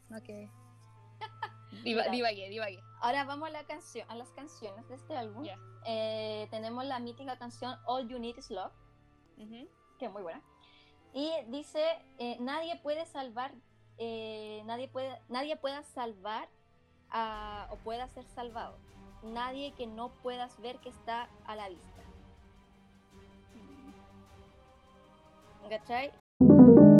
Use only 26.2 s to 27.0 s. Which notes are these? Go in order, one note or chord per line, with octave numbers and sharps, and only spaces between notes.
F#2 D#3 G#3 B3
D4
B3
A#3
D#3 G#3 D4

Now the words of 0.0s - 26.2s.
No que Diva- divagué, divagué. Ahora vamos a, la canción, a las canciones de este álbum. Ya. Eh, tenemos la mítica canción All You Need Is Love, que es muy buena. Y dice, eh, nadie puede salvar, eh, nadie, puede, nadie pueda salvar a- o pueda ser salvado. Nadie que no puedas ver que está a la vista. ¿Cachai?